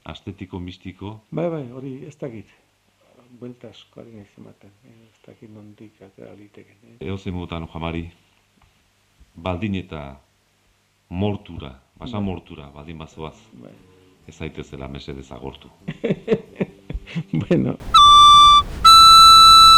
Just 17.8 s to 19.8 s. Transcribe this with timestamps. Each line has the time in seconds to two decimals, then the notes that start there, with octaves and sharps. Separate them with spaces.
17.94 E6
17.98 D6
18.85 E6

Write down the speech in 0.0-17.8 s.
Astetiko mistiko? Bai, bai, hori ez dakit. Buelta asko ari nahi zematen, eh? ez dakit nondik atera liteken. Eh? Eo zemutan, jamari, baldin eta mortura, basa bai. mortura, baldin bazoaz. Bai. Ez zaitezela mese dezagortu. bueno,